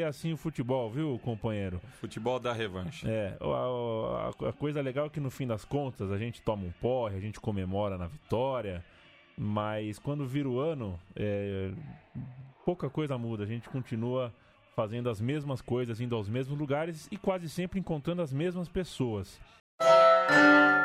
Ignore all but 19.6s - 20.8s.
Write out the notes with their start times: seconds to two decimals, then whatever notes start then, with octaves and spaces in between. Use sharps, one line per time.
19.80 F#3 C4 E5
20.29 D3 G3 C#4 D4 F6 A6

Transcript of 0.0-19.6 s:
assim o futebol, viu, companheiro? Futebol dá revanche. É, a, a, a, coisa legal é que no fim das contas a gente toma um porre, a gente comemora na vitória, mas quando vira o ano, é, pouca coisa muda, a gente continua fazendo as mesmas coisas, indo aos mesmos lugares e quase sempre encontrando as mesmas pessoas.